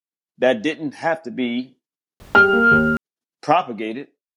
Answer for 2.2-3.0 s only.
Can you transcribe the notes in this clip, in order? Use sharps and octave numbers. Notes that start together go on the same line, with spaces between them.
G3 F6
A#3
D#2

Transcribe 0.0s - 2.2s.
that didn't have to be